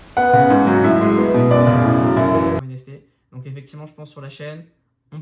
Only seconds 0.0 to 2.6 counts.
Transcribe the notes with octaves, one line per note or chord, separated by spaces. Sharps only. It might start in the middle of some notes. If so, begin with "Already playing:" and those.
B3 F#5
C#3
G#2
F#3
A2 E5
G#3
B3
B2
F#2 D5
C#3
A2
F#3
F#2 E4
E3